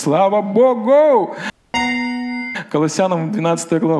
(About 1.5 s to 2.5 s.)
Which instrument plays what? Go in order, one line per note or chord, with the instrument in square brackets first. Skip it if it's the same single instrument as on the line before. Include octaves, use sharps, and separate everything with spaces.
[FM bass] B3 [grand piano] F#5 [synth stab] A#5 [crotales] C7